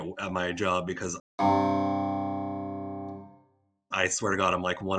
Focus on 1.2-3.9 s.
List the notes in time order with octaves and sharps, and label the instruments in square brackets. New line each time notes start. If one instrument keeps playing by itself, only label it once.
[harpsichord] G2 C3